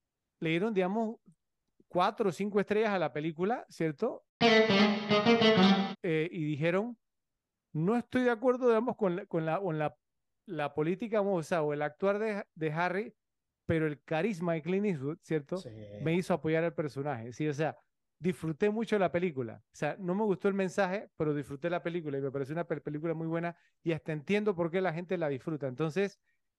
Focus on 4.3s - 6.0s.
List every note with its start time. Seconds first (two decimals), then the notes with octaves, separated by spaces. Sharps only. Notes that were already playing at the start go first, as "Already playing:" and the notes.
4.42 A#3
4.47 A3
4.70 G3
4.79 G#3
5.11 G#3
5.26 A#3
5.41 A3
5.57 F#3
5.63 G3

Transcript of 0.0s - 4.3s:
le dieron, digamos, cuatro o cinco estrellas a la película, ¿cierto?